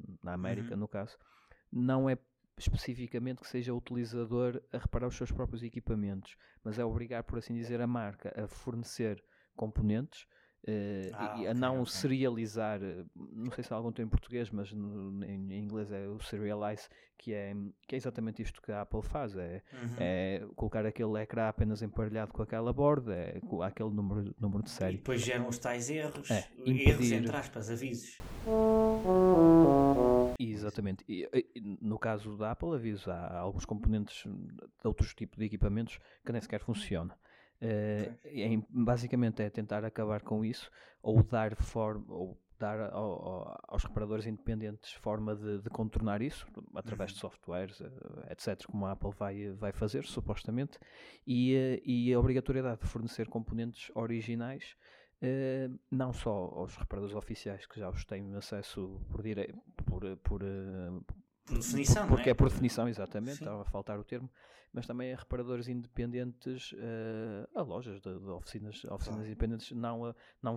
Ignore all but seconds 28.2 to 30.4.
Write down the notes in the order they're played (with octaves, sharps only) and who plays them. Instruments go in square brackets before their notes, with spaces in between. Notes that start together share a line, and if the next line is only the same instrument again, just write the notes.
[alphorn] A3
F#3
E3
C#3
B2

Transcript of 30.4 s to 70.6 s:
Exatamente. E, no caso da Apple, aviso, há alguns componentes de outros tipos de equipamentos que nem sequer funcionam. Uh, é, basicamente é tentar acabar com isso ou dar forma ou dar ao, aos reparadores independentes forma de, de contornar isso, através de uhum. softwares, eh, etc., como a Apple vai, vai fazer, supostamente, e, eh, e a obrigatoriedade de fornecer componentes originais Uh, não só aos reparadores oficiais que já os têm acesso por, dire... por, por, uh, por definição, porque é? é? por definição, exatamente, Sim. estava a faltar o termo, mas também a reparadores independentes, uh, a lojas de, de oficinas, oficinas independentes não, não